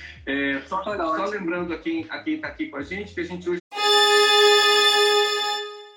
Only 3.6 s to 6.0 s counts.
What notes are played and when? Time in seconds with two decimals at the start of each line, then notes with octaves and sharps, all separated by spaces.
3.75 G#4 A6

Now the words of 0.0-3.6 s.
É, só, só, lembrando a quem está aqui com a gente que a gente hoje